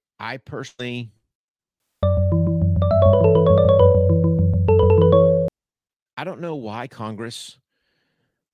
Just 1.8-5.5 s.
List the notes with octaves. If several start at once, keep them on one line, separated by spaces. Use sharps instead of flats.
F#2 D5
F#2
E3
E3
F#2
F#2
D5
G2 E5
C#5
G2
B4
E3 A4
E3 B4
C#5
G2
D5
G2 C#5
F#2 B4
F#2
E3
E3
F#2
F#2
F#2 A4
B4
F#2
A4
E3 B4
E3 C#5